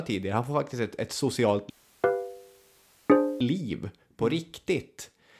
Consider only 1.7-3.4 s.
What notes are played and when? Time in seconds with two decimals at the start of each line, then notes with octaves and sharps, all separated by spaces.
2.04 G4 B4 F5
3.10 D4 G#4 C5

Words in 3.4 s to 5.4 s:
liv på riktigt.